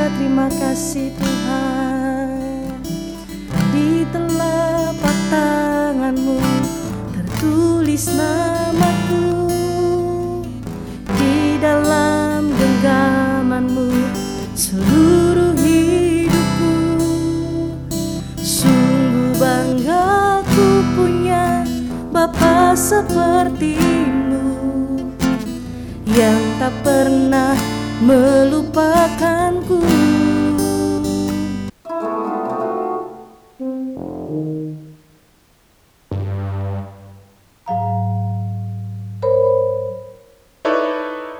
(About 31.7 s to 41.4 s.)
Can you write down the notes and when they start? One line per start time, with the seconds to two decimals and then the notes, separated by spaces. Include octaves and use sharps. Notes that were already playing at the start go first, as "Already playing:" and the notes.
31.85 E4 E5
32.00 G#3 A3 B3 A4
32.23 G3 B3 D#4 F4
32.45 C3 A3
32.60 B3 F4 F#4
33.60 C4
33.95 F1
34.28 D#3
36.11 G2
37.66 G#2 F#3 F5 A#5
39.22 A#4 C5 C#5 B5
40.65 D#4 E4 A4 B4 C#5 D5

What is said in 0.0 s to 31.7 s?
terima kasih Tuhan. Di telapak tertulis namaku Di dalam genggamanmu. Seluruh hidupku Sungguh bangga ku punya Bapa sepertimu Yang tak pernah melupakanku.